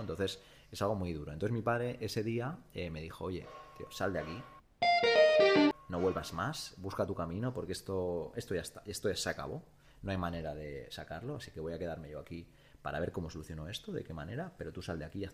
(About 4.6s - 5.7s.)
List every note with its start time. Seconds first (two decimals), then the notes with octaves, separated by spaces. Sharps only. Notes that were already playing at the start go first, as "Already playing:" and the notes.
4.83 F5
5.04 A#4
5.16 D#5
5.40 G4
5.56 D4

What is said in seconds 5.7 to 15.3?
no vuelvas más, busca tu camino porque esto, esto ya está, esto ya se acabó, no hay manera de sacarlo, así que voy a quedarme yo aquí para ver cómo soluciono esto, de qué manera, pero tú sal de aquí y haz